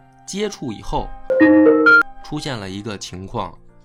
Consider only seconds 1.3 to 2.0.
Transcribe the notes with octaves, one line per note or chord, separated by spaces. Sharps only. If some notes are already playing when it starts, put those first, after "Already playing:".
Already playing: C5
D#4 A#6
A#4
F6